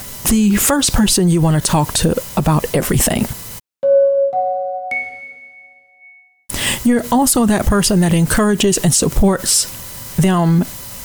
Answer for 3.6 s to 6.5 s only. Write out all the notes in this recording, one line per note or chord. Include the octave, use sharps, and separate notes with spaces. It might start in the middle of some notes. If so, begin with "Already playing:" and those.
C#5
F#5
C#7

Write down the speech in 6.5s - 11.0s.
You're also that person that encourages and supports them